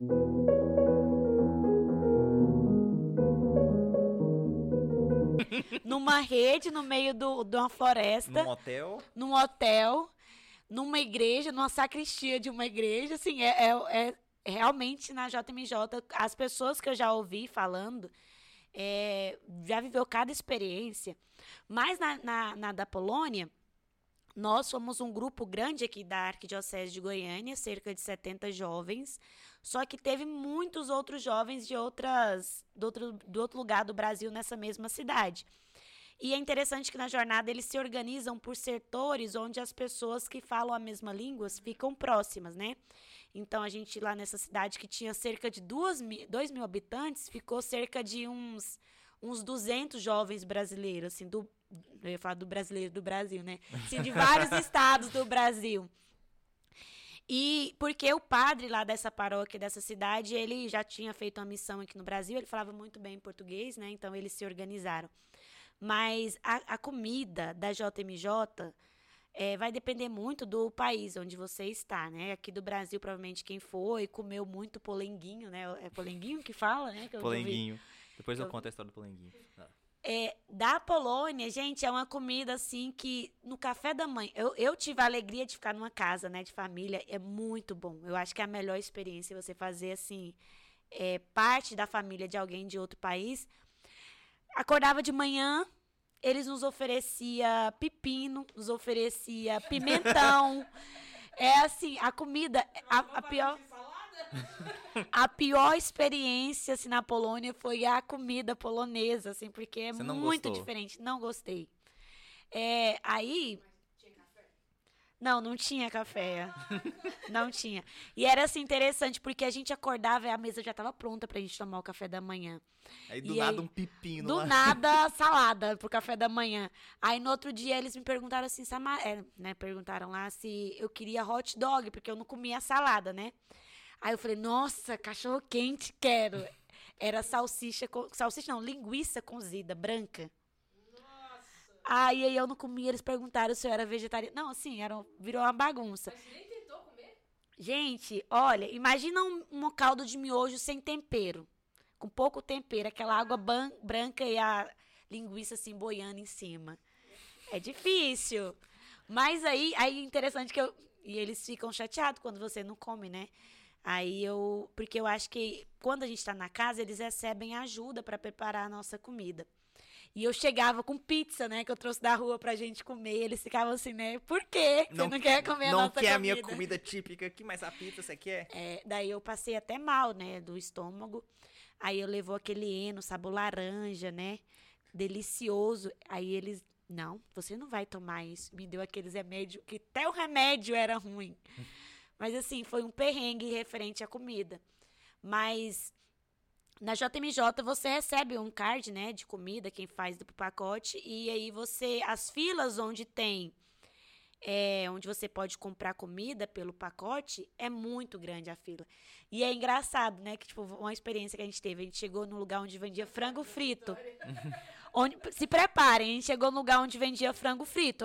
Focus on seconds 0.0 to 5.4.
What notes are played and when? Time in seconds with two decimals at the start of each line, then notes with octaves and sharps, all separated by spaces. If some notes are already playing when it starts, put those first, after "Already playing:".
Already playing: B2
0.09 E2 B4
0.36 E2
0.48 C#5
0.61 E2
0.77 C#5
0.86 E2 B4
1.12 E2
1.24 A#4
1.38 E2
1.63 E2 G#4
1.88 E2
2.02 A#4
2.15 B2
2.40 D#2
2.66 G#3
2.92 D#3
3.17 D#2 B4
3.42 D#2
3.56 C#5
3.69 G#3
3.94 G#3 C#5
4.20 D#3
4.45 D#2
4.71 D#2 B4
4.90 A#4
4.97 D#2
5.10 B4
5.22 D#3